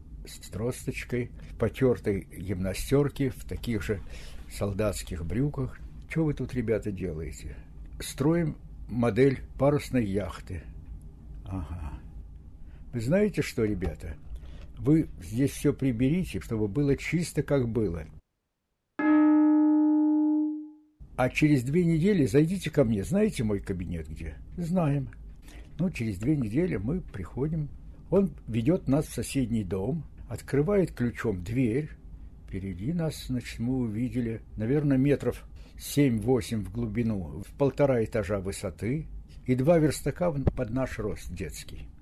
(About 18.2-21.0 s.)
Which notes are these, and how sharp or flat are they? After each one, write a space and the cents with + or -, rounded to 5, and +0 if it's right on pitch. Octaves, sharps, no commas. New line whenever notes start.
D#4 -40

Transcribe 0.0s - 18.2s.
с тросточкой, в потертой гимнастерке, в таких же солдатских брюках. Что вы тут, ребята, делаете? Строим модель парусной яхты. Ага. Вы знаете что, ребята? Вы здесь все приберите, чтобы было чисто, как было.